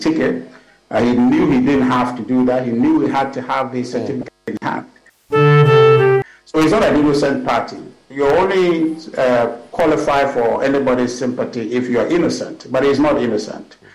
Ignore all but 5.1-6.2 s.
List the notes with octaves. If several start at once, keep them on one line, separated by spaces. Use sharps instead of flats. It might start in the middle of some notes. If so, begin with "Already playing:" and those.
D3 A4
C3 A4
G4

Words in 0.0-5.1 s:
ticket. Uh, he knew he didn't have to do that. He knew he had to have his certificate in hand.